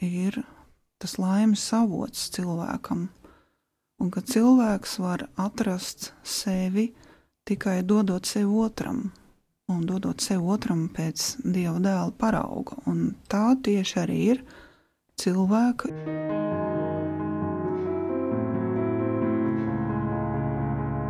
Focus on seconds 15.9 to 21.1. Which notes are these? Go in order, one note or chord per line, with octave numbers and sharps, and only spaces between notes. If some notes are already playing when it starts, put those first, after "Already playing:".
Already playing: D#3
D#4
G#3
F#2
D#3
D#4
G#3
F#2
F#3
E4
C4
A2
F#3
E4
C4
A2
C#3
C#2
G#3
C#2
C#3
C#2
G#3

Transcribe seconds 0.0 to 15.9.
ir tas laimes avots cilvēkam, un ka cilvēks var atrast sevi tikai dodot sevi otram, un dodot sevi otram pēc dieva dēla parauga. Un tā tieši arī ir cilvēka